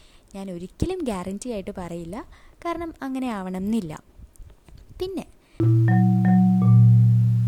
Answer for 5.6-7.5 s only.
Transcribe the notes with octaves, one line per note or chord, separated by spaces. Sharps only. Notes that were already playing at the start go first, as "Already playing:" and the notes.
Already playing: A#2 E4
F#3
F#3
A#2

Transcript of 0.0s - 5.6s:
ഞാൻ ഒരിക്കലും ഗ്യാരന്റി ആയിട്ട് പറയില്ല. കാരണം അങ്ങനെ ആവണം എന്നില്ല. പിന്നെ